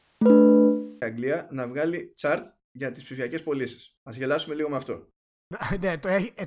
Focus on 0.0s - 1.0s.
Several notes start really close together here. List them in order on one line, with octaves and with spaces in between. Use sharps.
A3 B4 D4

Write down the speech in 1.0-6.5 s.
Αγγλία να βγάλει chart για τις ψηφιακές πωλήσεις. Ας γελάσουμε λίγο με αυτό. ναι, το, ε,